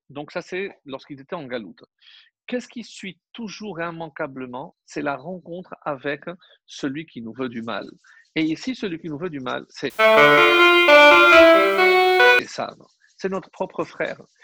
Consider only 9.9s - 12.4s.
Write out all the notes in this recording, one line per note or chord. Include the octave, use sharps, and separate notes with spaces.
A3
D3
F4
F4
D4
F4
E4
G3
F#4
B4